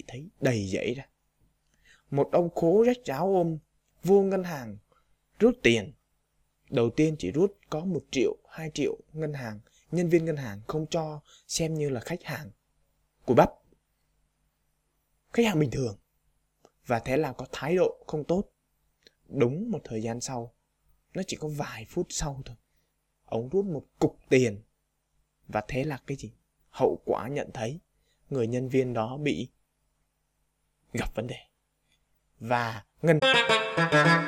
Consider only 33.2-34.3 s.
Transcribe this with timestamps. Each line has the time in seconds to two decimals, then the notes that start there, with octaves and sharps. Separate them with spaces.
33.22 C4
33.34 A#3
33.49 A3
33.77 E3
33.92 D3
34.05 E3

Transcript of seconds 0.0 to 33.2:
thấy đầy dẫy ra. Một ông khố rách ráo ôm vô ngân hàng, rút tiền. Đầu tiên chỉ rút có một triệu, hai triệu ngân hàng. Nhân viên ngân hàng không cho xem như là khách hàng của bắp. Khách hàng bình thường. Và thế là có thái độ không tốt. Đúng một thời gian sau, nó chỉ có vài phút sau thôi, ông rút một cục tiền. Và thế là cái gì? Hậu quả nhận thấy người nhân viên đó bị gặp vấn đề và ngân